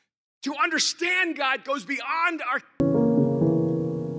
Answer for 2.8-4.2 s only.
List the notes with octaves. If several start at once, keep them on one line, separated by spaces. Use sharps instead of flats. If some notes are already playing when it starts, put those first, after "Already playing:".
Already playing: C#3 E3 C#4
A#3
C#3
E3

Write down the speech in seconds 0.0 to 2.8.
To understand God goes beyond our